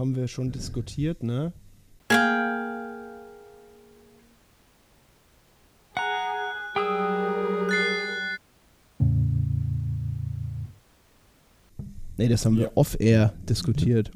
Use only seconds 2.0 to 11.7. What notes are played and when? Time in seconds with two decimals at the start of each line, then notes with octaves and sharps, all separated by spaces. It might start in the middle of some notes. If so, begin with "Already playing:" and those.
2.10 A#3 G#4 F5 G5
5.97 G#4 F#5 A#5 F#6
6.76 F#3 G3 G#4 A#4 G5 D#6 E6
7.69 F#6 A6 C7
9.00 E2 A2 C#3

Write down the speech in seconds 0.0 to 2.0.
haben wir schon diskutiert, ne?